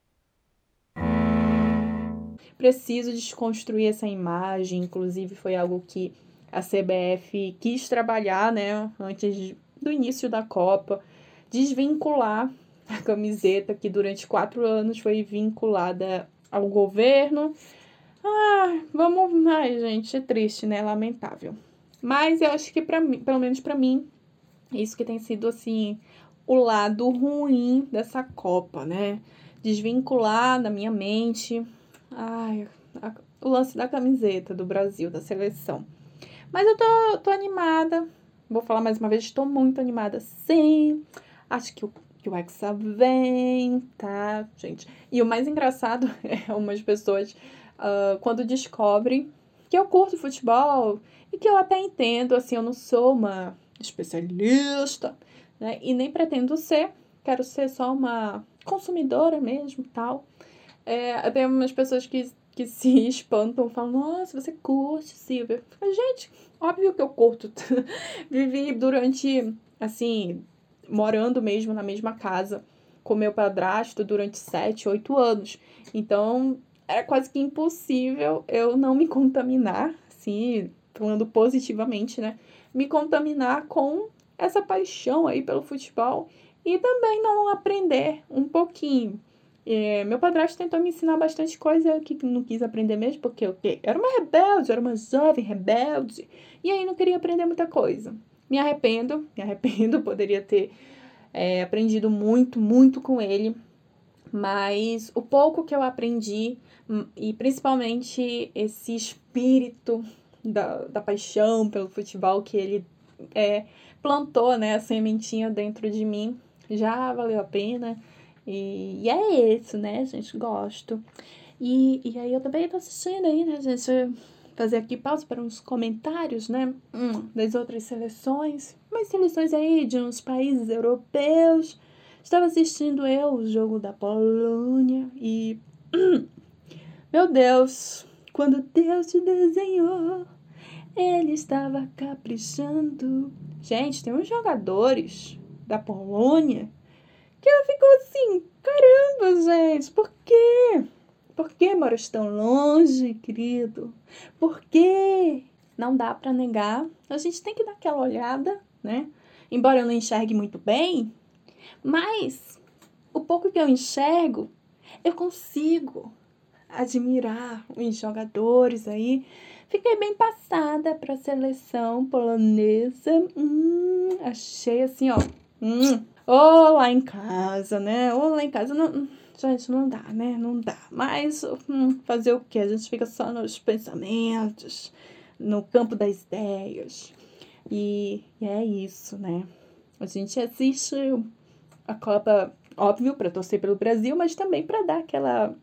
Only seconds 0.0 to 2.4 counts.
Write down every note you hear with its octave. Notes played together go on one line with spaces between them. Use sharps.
E2 A3